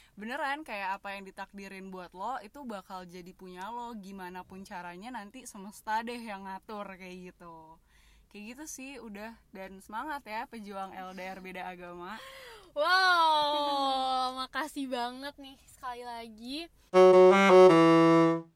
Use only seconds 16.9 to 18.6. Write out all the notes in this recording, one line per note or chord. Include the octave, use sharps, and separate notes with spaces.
F#3
F#3
G3
F#3
E3